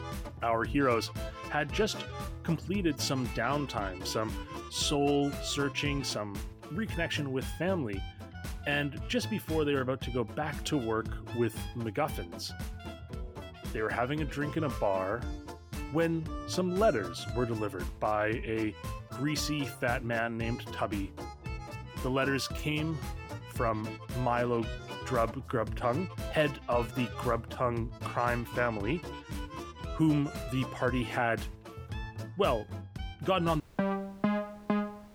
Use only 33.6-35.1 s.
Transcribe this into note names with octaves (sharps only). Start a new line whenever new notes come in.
G3
G#3
G#3